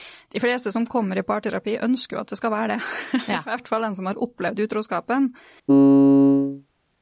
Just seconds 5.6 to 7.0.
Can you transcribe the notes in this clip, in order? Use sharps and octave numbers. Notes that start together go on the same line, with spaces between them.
C#3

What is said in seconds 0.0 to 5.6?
De fleste som kommer i parterapi, ønsker jo at det skal være det. Ja. I hvert fall den som har opplevd utroskapen,